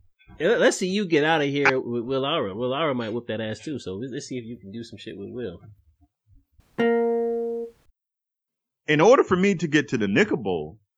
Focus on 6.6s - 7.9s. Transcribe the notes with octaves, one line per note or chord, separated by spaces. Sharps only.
A#3